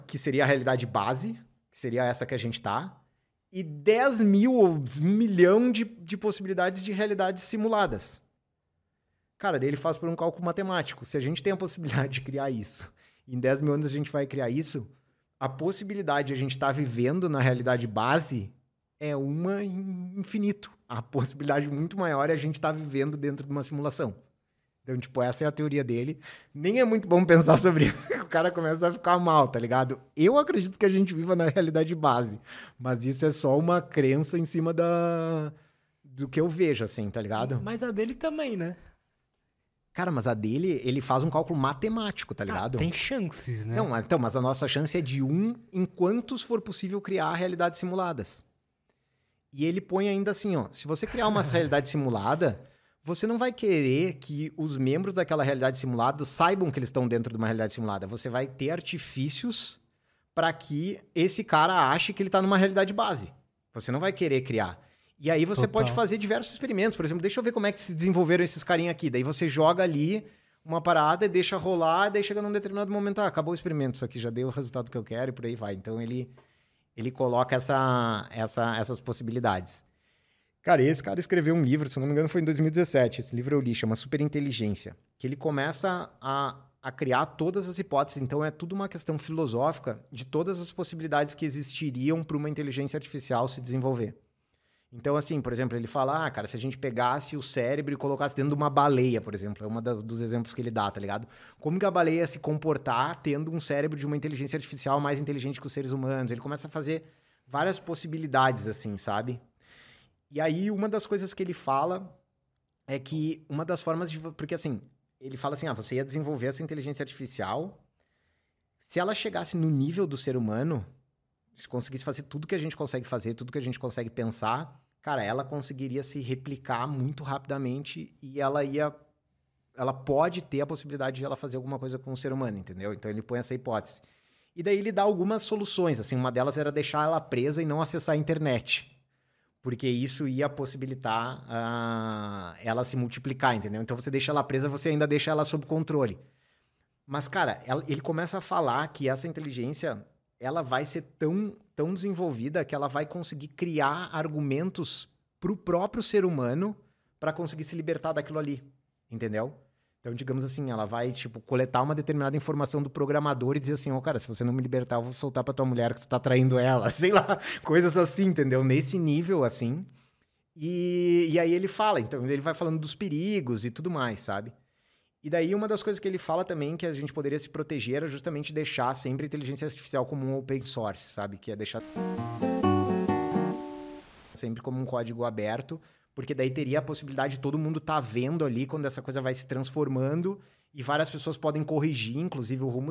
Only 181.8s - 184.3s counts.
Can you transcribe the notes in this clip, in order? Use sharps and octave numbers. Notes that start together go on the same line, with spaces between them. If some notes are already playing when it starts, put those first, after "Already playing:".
Already playing: D#4
F#3 A#3
A#2
F#3 A3 C4
G2 D4 F#4
F#3 A3 C4
D#2 D4 F#4
D#3 F#3 A#3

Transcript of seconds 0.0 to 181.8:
que seria a realidade base, que seria essa que a gente tá, e 10 mil ou um milhão de, de possibilidades de realidades simuladas. Cara, daí ele faz por um cálculo matemático. Se a gente tem a possibilidade de criar isso, em 10 mil anos a gente vai criar isso, a possibilidade de a gente estar tá vivendo na realidade base é uma em infinito. A possibilidade muito maior é a gente estar tá vivendo dentro de uma simulação. Então, tipo, essa é a teoria dele. Nem é muito bom pensar sobre isso, o cara começa a ficar mal, tá ligado? Eu acredito que a gente viva na realidade base, mas isso é só uma crença em cima da do que eu vejo, assim, tá ligado? Mas a dele também, né? Cara, mas a dele, ele faz um cálculo matemático, tá ah, ligado? Ah, tem chances, né? Não, então, mas a nossa chance é de um em quantos for possível criar realidades simuladas. E ele põe ainda assim, ó, se você criar uma realidade simulada, você não vai querer que os membros daquela realidade simulada saibam que eles estão dentro de uma realidade simulada. Você vai ter artifícios para que esse cara ache que ele está numa realidade base. Você não vai querer criar. E aí você Total. pode fazer diversos experimentos. Por exemplo, deixa eu ver como é que se desenvolveram esses carinha aqui. Daí você joga ali uma parada e deixa rolar, daí chega num determinado momento, ah, acabou o experimento, isso aqui já deu o resultado que eu quero e por aí vai. Então ele, ele coloca essa, essa, essas possibilidades. Cara, esse cara escreveu um livro, se não me engano foi em 2017, esse livro eu li, chama Superinteligência, que ele começa a, a criar todas as hipóteses. Então é tudo uma questão filosófica de todas as possibilidades que existiriam para uma inteligência artificial se desenvolver. Então, assim, por exemplo, ele fala, ah, cara, se a gente pegasse o cérebro e colocasse dentro de uma baleia, por exemplo, é um dos exemplos que ele dá, tá ligado? Como que a baleia ia se comportar tendo um cérebro de uma inteligência artificial mais inteligente que os seres humanos? Ele começa a fazer várias possibilidades, assim, sabe? E aí, uma das coisas que ele fala é que uma das formas de. Porque, assim, ele fala assim, ah, você ia desenvolver essa inteligência artificial. Se ela chegasse no nível do ser humano, se conseguisse fazer tudo que a gente consegue fazer, tudo que a gente consegue pensar, cara, ela conseguiria se replicar muito rapidamente e ela ia. Ela pode ter a possibilidade de ela fazer alguma coisa com o ser humano, entendeu? Então ele põe essa hipótese. E daí ele dá algumas soluções, assim, uma delas era deixar ela presa e não acessar a internet. porque isso ia possibilitar uh, ela se multiplicar, entendeu? Então você deixa ela presa, você ainda deixa ela sob controle. Mas, cara, ela, ele começa a falar que essa inteligência ela vai ser tão, tão desenvolvida que ela vai conseguir criar argumentos para o próprio ser humano para conseguir se libertar daquilo ali, entendeu? Então, digamos assim, ela vai, tipo, coletar uma determinada informação do programador e dizer assim, ó, oh, cara, se você não me libertar, eu vou soltar pra tua mulher que tu tá traindo ela. Sei lá, coisas assim, entendeu? Nesse nível, assim. E, e aí ele fala, então, ele vai falando dos perigos e tudo mais, sabe? E daí uma das coisas que ele fala também que a gente poderia se proteger era justamente deixar sempre a inteligência artificial como um open source, sabe? Que é deixar